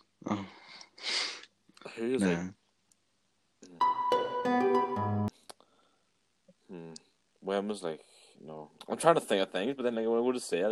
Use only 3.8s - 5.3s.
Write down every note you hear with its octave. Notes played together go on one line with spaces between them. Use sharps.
B5
B4
B3
G4
B5
G#2